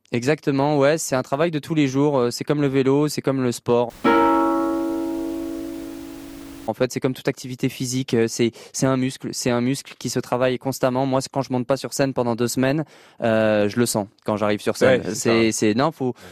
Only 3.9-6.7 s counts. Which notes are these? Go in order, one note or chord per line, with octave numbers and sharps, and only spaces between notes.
C#4 E4 A#4